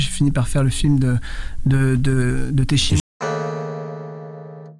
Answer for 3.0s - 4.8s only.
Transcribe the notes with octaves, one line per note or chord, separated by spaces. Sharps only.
D#2 C#3 A3 A#3 F#5